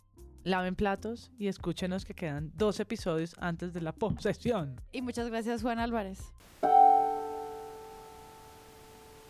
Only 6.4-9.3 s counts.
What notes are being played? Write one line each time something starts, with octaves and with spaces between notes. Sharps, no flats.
A4 F#5 G5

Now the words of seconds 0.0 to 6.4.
Laven platos y escúchenos que quedan dos episodios antes de la posesión. Y muchas gracias, Juan Álvarez.